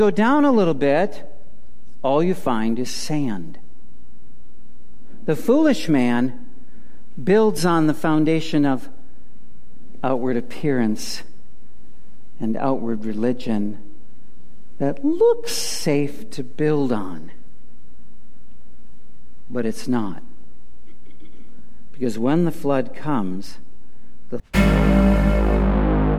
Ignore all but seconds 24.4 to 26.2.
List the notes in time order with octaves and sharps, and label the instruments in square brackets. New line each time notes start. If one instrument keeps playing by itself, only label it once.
[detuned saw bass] G#1 [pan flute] G3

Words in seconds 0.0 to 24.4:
go down a little bit, all you find is sand. The foolish man builds on the foundation of outward appearance and outward religion that looks safe to build on. But it's not. Because when the flood comes, the